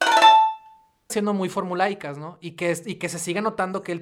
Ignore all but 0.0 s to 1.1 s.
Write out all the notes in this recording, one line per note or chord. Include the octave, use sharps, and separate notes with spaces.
F#5
A#4
A5
E5
A5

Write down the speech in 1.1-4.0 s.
siendo muy formulaicas, ¿no? Y que, y que se siga notando que él